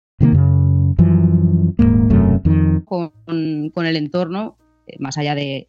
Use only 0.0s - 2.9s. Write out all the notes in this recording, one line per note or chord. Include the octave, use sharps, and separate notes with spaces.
C3 D#3 G3 A#3
F#2 C#3
F#2 E3 F3
D#1 F2 G#2 A#3
E1 F#2 C3 A3
F2 D#3